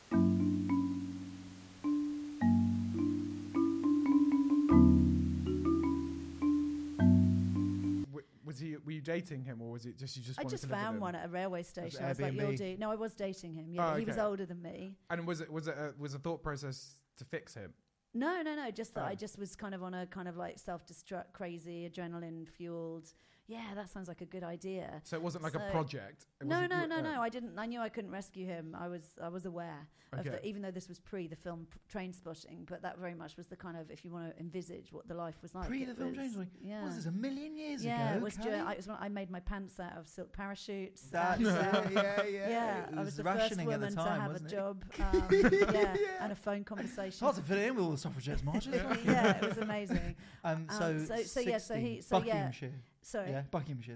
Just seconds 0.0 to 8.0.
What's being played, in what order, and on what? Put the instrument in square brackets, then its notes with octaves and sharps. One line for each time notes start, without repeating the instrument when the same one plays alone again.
[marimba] G2 F#3 A#3 C#4 E4
D4
C#4
D4
G2 F#3 A#3
E4
D4
C#4 E4
D4
C#4
D4
C#4
D4
E2 D3 F#3 B3 C#4 E4
D4 F#4
C#4 E4
C#4
D4
G2 F#3 B3
D4
D4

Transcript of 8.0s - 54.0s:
W- Was he? Were you dating him, or was it just you just? I wanted just to live with found one at a railway station. I was like, "You'll do." No, I was dating him. Yeah, Oh, he was older than me. And was it was it a, was a thought process to fix him? No, no, no. Just that Oh. I just was kind of on a kind of like self-destruct, crazy, adrenaline fueled. Yeah, that sounds like a good idea. So it wasn't like a project. It No, no, no, uh, no. I didn't. I knew I couldn't rescue him. I was, I was aware of Okay. the, even though this was pre the film Trainspotting, but that very much was the kind of if you want to envisage what the life was like. Pre the film Trainspotting. Yeah. Was this a million years yeah, ago? it was. Kay? During, I, it was when I made my pants out of silk parachutes. That's and, um, yeah, yeah. yeah, I was the rationing first at the woman time, to have a it? job. Um, yeah, Yeah. and a phone conversation. hard to fit it in with all the suffragettes marches. yeah, it was amazing. Um, Um, so, so- so, yeah, so he- so, yeah. Buckinghamshire. Sorry. Yeah, Buckinghamshire.